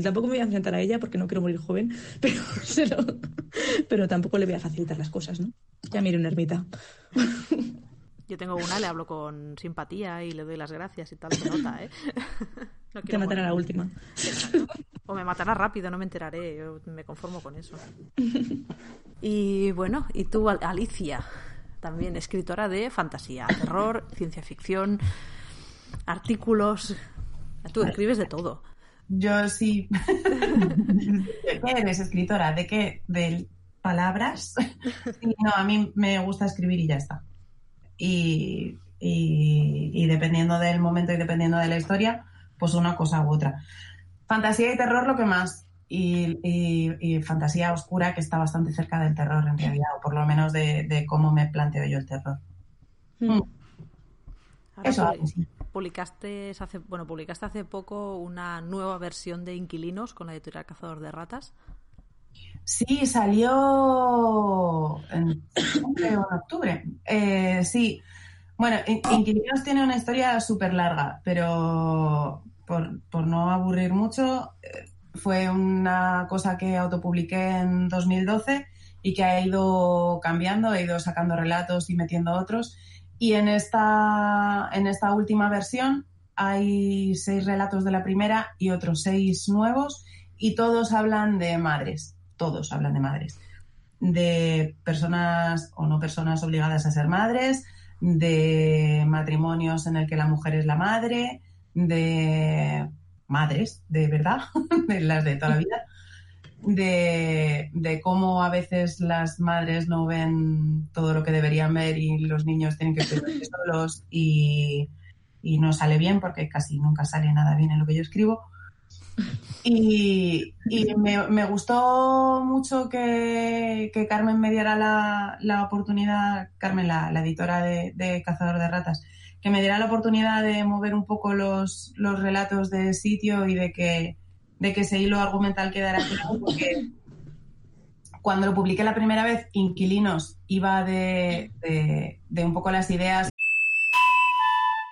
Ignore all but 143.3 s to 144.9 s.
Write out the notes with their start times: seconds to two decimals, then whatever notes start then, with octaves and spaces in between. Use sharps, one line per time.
143.39 E7
143.94 B5
144.39 A5